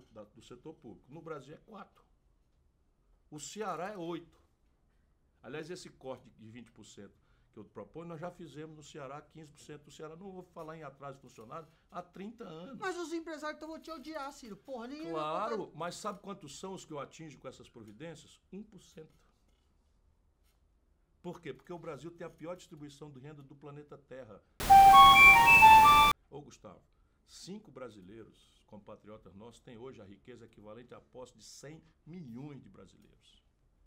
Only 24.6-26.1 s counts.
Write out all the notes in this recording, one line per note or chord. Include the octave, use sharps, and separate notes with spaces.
G5
C#6
D7
A#5
E7
A5
D6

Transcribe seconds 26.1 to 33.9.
Ô, Gustavo, cinco brasileiros, compatriotas nossos, têm hoje a riqueza equivalente à posse de 100 milhões de brasileiros.